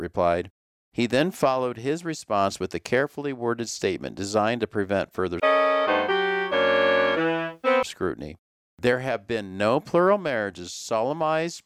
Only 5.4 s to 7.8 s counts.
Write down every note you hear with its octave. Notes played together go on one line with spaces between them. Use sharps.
C#4 A4 A#4 D#5
G2 A3 B3 D#4 C5
F#3 G4
F#2 A#3 D4 C#5
E3
B3 C4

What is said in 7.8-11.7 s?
scrutiny. There have been no plural marriages solemnized